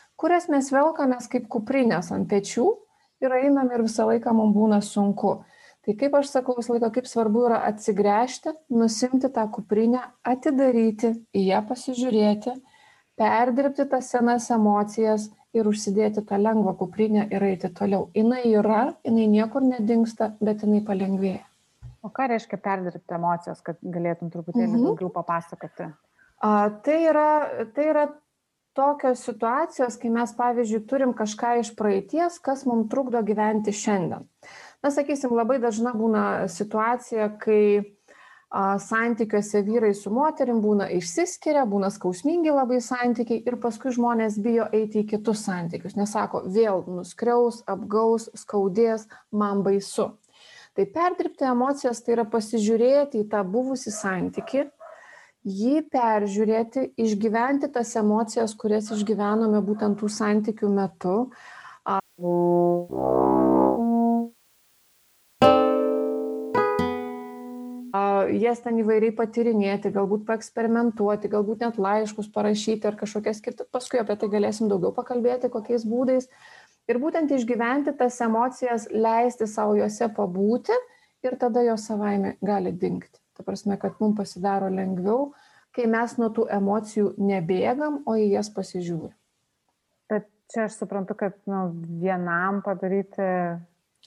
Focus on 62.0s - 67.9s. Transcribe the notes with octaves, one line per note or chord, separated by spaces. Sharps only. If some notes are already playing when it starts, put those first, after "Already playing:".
F3
C2
A#3
C4 D#4 A4 D5
G#4 B4
B3